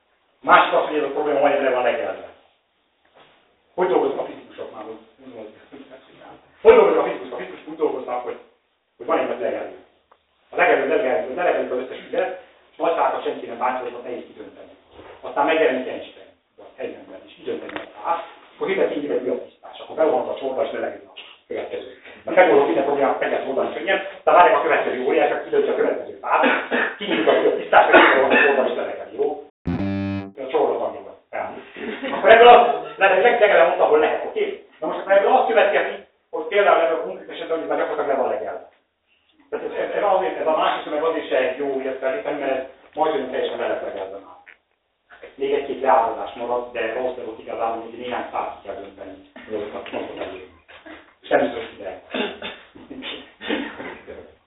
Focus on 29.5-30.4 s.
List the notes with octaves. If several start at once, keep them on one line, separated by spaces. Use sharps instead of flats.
F2
B2
G2